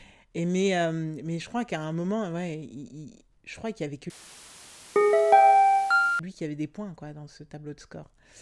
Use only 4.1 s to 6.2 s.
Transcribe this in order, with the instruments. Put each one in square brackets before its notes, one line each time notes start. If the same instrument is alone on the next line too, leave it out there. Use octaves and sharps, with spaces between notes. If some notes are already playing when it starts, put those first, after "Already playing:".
[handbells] G#4
E5
G5
F6